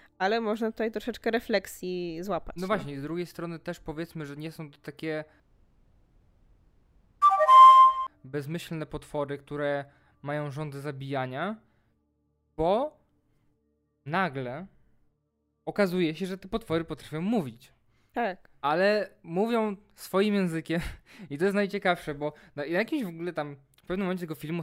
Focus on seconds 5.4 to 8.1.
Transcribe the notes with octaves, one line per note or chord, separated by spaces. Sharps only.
D6
G5
D#5
C6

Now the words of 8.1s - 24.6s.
bezmyślne potwory, które mają rządy zabijania, bo nagle okazuje się, że te potwory potrafią mówić. Tak. Ale mówią swoim językiem i to jest najciekawsze, bo na jakimś w ogóle tam w pewnym momencie tego filmu